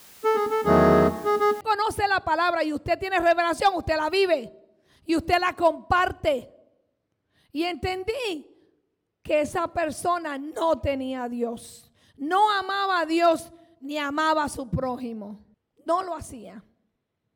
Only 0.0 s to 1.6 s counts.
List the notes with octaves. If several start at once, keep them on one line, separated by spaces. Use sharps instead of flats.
A4
G#4
A4
E2 D#3 F#3 A3 G#4
G#4
G#4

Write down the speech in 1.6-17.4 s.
conoce la palabra y usted tiene revelación, usted la vive y usted la comparte. Y entendí que esa persona no tenía a Dios. No amaba a Dios ni amaba a su prójimo. No lo hacía.